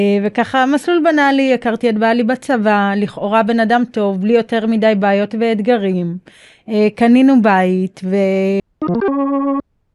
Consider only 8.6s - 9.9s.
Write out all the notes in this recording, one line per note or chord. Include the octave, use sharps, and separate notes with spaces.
D#4
F3
A#3
G4
C#4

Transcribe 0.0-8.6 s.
וככה מסלול בנאלי, הכרתי את בעלי בצבא, לכאורה בן אדם טוב, בלי יותר מדי בעיות ואתגרים. אה, קנינו בית